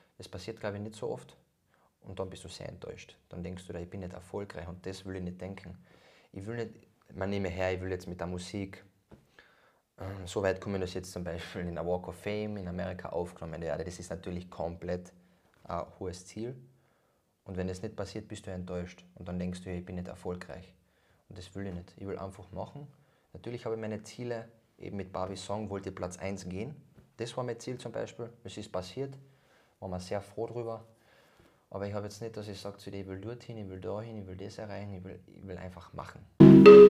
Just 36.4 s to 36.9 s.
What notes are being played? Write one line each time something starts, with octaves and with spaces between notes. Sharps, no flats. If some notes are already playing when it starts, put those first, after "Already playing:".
Already playing: D3 G3 C4 E4 F#4
G#4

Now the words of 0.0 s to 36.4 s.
Das passiert, glaube ich, nicht so oft. Und dann bist du sehr enttäuscht. Dann denkst du, ich bin nicht erfolgreich und das will ich nicht denken. Ich will nicht, man nehme her, ich will jetzt mit der Musik äh, so weit kommen, dass jetzt zum Beispiel in der Walk of Fame in Amerika aufgenommen werde. Das ist natürlich komplett ein hohes Ziel. Und wenn das nicht passiert, bist du enttäuscht. Und dann denkst du, ich bin nicht erfolgreich. Und das will ich nicht. Ich will einfach machen. Natürlich habe ich meine Ziele, eben mit Barbie Song wollte ich Platz 1 gehen. Das war mein Ziel zum Beispiel. Es ist passiert. War mir sehr froh drüber. Aber ich habe jetzt nicht, dass ich sage zu dir, ich will dorthin, ich will dahin, ich will das erreichen. Ich will, ich will einfach machen.